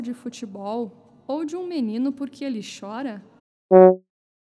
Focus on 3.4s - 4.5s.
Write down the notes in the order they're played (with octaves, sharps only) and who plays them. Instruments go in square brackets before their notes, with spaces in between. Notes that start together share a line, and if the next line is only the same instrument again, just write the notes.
[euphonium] F#3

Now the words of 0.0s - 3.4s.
de futebol ou de um menino porque ele chora